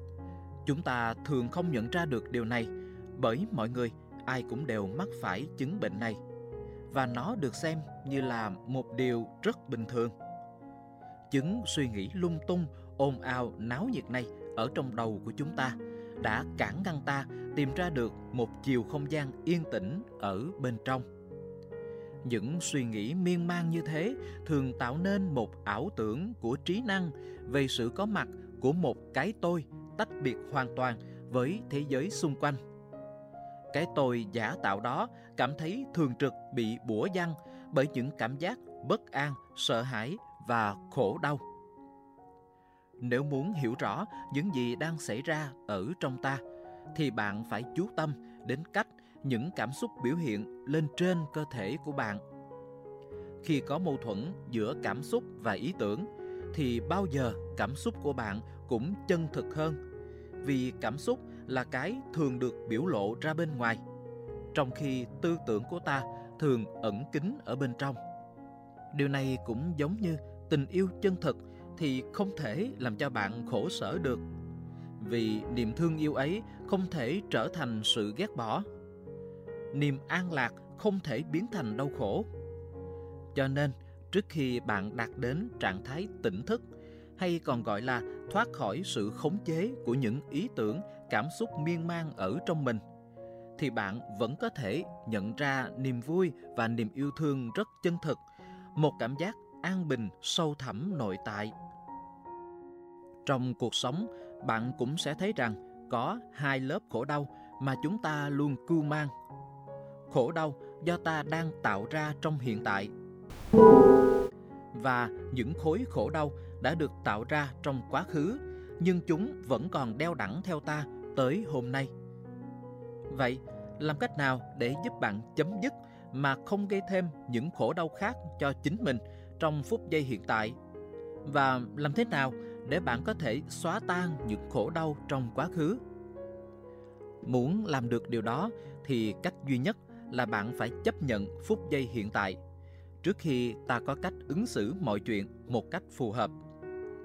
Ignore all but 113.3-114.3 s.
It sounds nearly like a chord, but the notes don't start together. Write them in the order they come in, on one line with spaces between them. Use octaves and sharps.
A3 B4 G#4 G4 C4